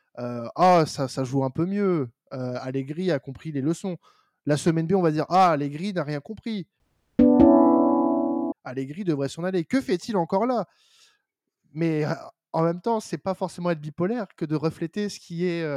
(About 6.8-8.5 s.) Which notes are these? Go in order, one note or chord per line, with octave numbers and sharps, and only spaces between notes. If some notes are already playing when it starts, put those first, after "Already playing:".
B3 D4
C#4 E4